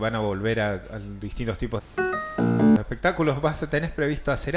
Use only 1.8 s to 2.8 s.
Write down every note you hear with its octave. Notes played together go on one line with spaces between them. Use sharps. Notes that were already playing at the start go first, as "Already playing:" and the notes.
F#4
D#5
A#1
D2